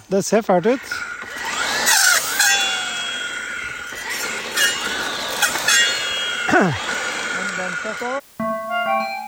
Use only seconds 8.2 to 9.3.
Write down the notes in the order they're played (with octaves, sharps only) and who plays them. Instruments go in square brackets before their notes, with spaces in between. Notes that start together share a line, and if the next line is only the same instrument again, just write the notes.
[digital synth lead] A3
[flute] F5
[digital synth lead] A3 [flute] G5
[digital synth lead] G#5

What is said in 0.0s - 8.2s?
Det ser fælt ut. Men den skal stå.